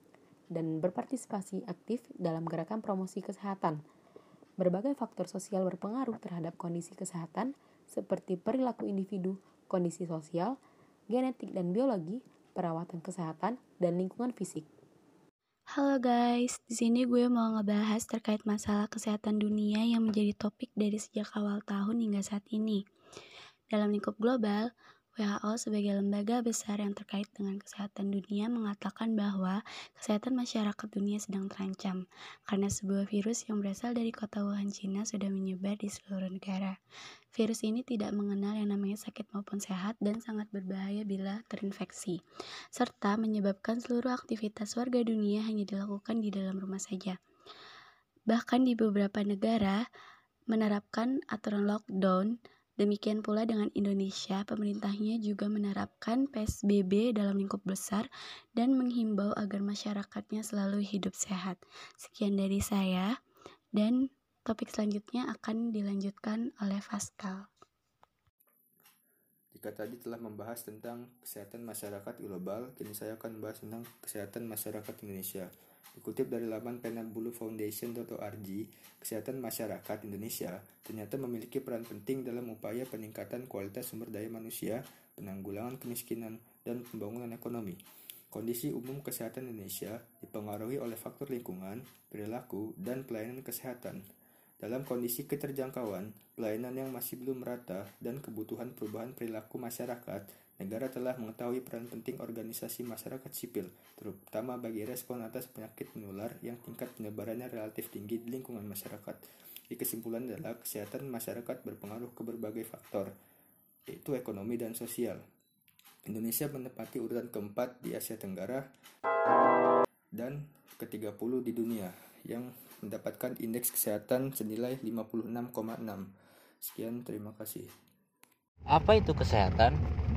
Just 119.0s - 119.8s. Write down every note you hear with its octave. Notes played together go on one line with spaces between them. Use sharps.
G#4 A#4 C5 E5
B2 C4 E4 G4
D3 E3 E5
G#4 D5